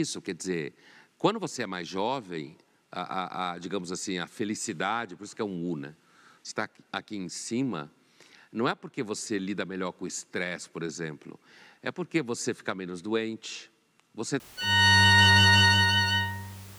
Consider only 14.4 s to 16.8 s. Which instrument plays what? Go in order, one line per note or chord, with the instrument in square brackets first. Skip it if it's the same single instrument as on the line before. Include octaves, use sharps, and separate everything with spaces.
[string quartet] G2 A#5 F#6